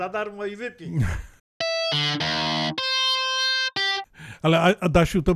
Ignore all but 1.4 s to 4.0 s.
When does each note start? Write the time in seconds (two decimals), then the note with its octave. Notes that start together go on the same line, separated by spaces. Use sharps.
1.61 E5
1.92 D3
2.21 D#2
2.78 C5
3.77 G4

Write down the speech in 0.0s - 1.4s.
za darmo i wypić.